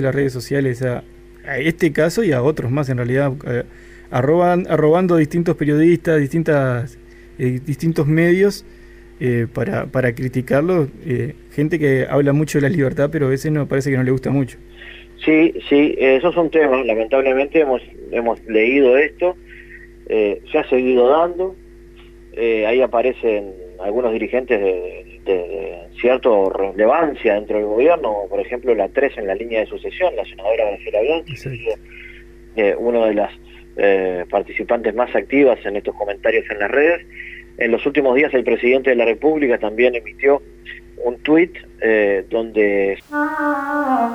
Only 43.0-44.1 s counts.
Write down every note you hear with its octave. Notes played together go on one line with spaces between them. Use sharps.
D4
D#4
D4
C#4
D4
C4
A#3